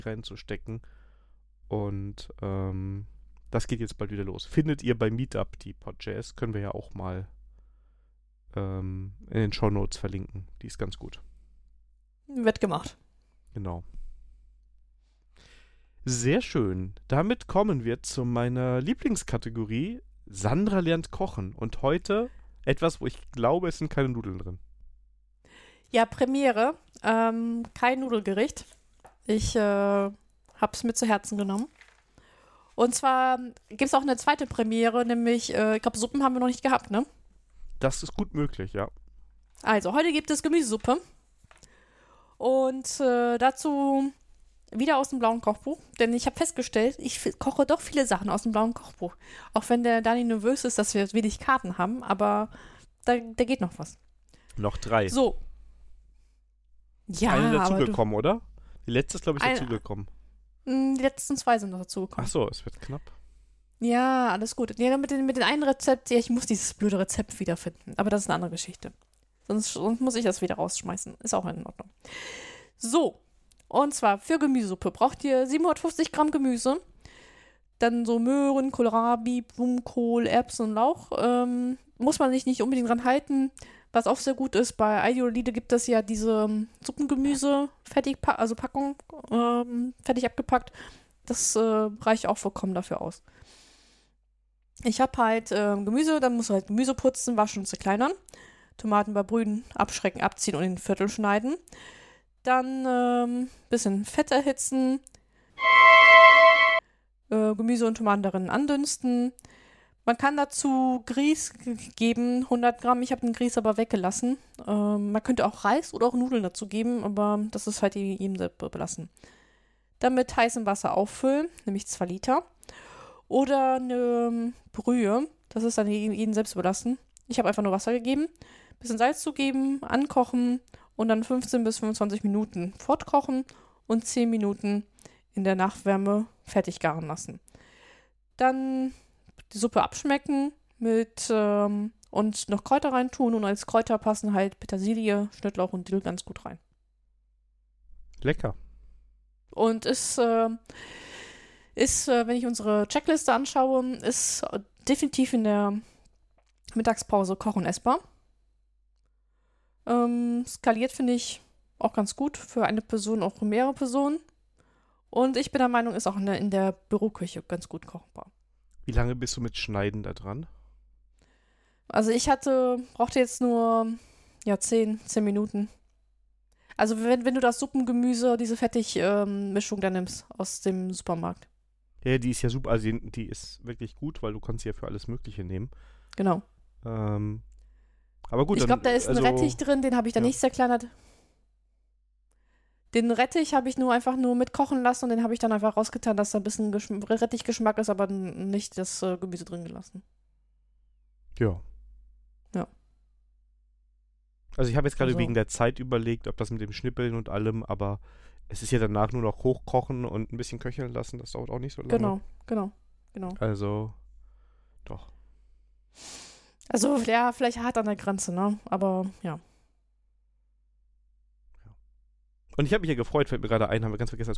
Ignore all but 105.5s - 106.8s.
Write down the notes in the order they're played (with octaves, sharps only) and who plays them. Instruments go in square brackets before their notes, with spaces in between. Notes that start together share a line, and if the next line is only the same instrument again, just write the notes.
[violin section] E5 C6 C#6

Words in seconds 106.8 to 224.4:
äh, Gemüse und Tomaten darin andünsten. Man kann dazu Grieß geben, 100 Gramm. Ich habe den Grieß aber weggelassen. Ähm, man könnte auch Reis oder auch Nudeln dazu geben, aber das ist halt jedem selbst belassen. Dann mit heißem Wasser auffüllen, nämlich 2 Liter. Oder eine ähm, Brühe, das ist dann jedem selbst überlassen. Ich habe einfach nur Wasser gegeben, bisschen Salz zugeben, ankochen und dann 15 bis 25 Minuten fortkochen und 10 Minuten in der Nachwärme fertig garen lassen. Dann die Suppe abschmecken mit ähm, und noch Kräuter reintun und als Kräuter passen halt Petersilie, Schnittlauch und Dill ganz gut rein. Lecker. Und ist, äh, ist äh, wenn ich unsere Checkliste anschaue, ist definitiv in der Mittagspause kochen essbar. Ähm, skaliert finde ich auch ganz gut für eine Person, auch für mehrere Personen. Und ich bin der Meinung, ist auch in der, in der Büroküche ganz gut kochbar. Wie lange bist du mit Schneiden da dran? Also ich hatte, brauchte jetzt nur, ja, 10, 10 Minuten. Also wenn, wenn du das Suppengemüse, diese Fertigmischung da nimmst aus dem Supermarkt. Ja, die ist ja super. Also die, die ist wirklich gut, weil du kannst sie ja für alles Mögliche nehmen. Genau. Ähm, aber gut, ich dann, glaube, da ist ein also, Rettich drin, den habe ich da ja. nicht zerkleinert. Den Rettich habe ich nur einfach nur mitkochen lassen und den habe ich dann einfach rausgetan, dass da ein bisschen Geschm Rettichgeschmack ist, aber nicht das äh, Gemüse drin gelassen. Ja. Ja. Also ich habe jetzt gerade Also- wegen der Zeit überlegt, ob das mit dem Schnippeln und allem, aber es ist ja danach nur noch hochkochen und ein bisschen köcheln lassen. Das dauert auch nicht so lange. Genau, genau, genau. Also, doch. Also ja, vielleicht hart an der Grenze, ne? Aber ja. Und ich habe mich ja gefreut, fällt mir gerade ein, haben wir ganz vergessen als